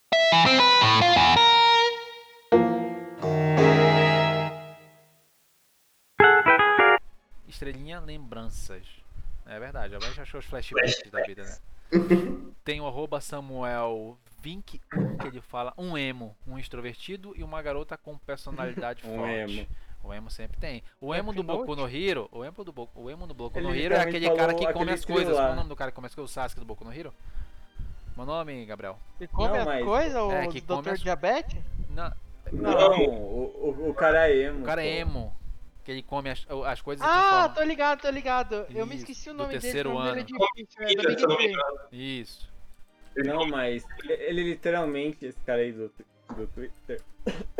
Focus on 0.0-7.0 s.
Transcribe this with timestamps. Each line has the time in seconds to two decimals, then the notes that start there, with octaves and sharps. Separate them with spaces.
0.13 E5
0.32 E3
0.46 C4
0.60 B4
0.81 A2
1.02 F4
1.16 E2
1.37 A#4
2.52 E3 F3 A#3
3.22 F#2 D#3
3.57 F#2 C3 G#3 C#4 G#4 A#4 E5
6.20 G#4 A4 F#5
6.46 E4 B4 G5
6.59 G#4
6.79 F#4 G#4 A#4 D5 F5